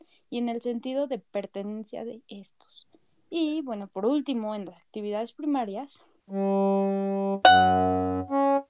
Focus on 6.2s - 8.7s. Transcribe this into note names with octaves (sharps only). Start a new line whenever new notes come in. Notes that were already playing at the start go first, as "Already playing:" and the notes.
G3
F#2 F#5
C#4